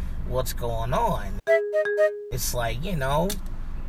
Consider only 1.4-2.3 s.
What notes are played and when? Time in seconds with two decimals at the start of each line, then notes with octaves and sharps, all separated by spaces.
1.47 G#4 E5
1.73 D#5
1.85 G#4
1.98 D#5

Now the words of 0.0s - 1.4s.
what's going on?